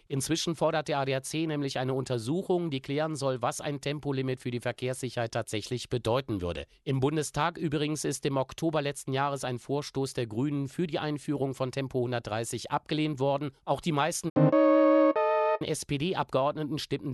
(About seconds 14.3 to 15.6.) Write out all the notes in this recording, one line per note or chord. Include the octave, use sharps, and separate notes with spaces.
D3 D#3 C4
D#4 C#5
A4 D#5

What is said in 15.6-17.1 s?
SPD-Abgeordneten stimmten